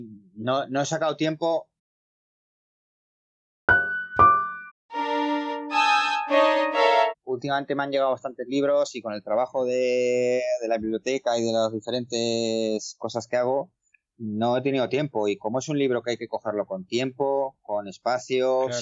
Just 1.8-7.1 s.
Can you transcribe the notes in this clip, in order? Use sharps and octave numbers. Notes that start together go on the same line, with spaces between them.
F#6
D6
D4 A#4
G#5 A5 D#6 E6 G6
D4 D#4 C#5 D#5
A4 A#4 C#5 E5 F5 A#5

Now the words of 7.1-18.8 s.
Últimamente me han llegado bastantes libros y con el trabajo de, de la biblioteca y de las diferentes cosas que hago, no he tenido tiempo. Y como es un libro que hay que cogerlo con tiempo, con espacio, Claro.